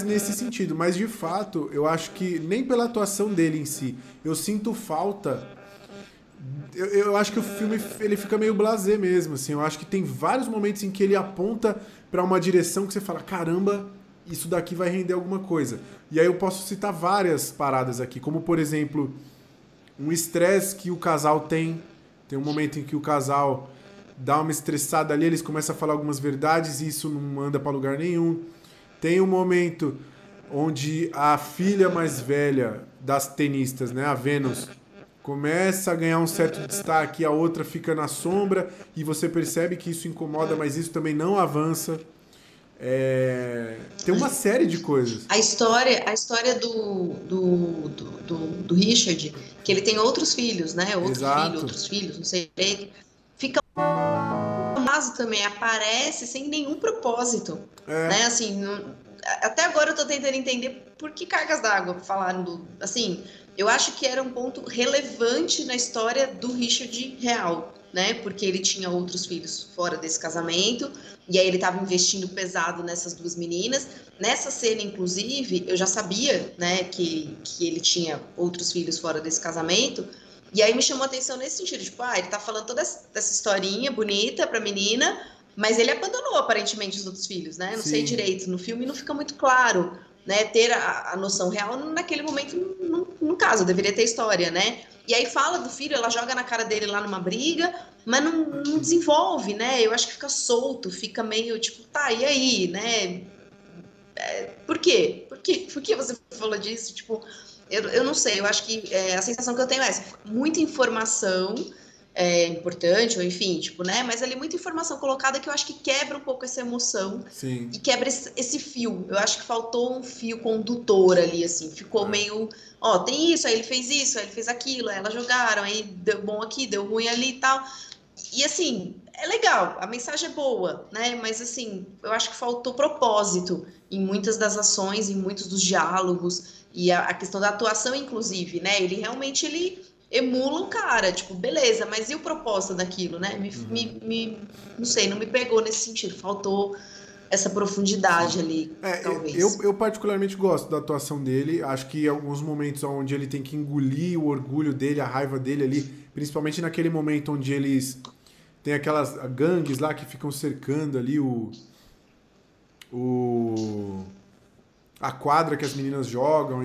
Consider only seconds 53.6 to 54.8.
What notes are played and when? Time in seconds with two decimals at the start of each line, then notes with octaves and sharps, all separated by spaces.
53.77 E3 D4 F#4
53.95 B3 D4
54.04 A2
54.13 A3 C#4
54.30 A2 G#3 B3
54.58 F#4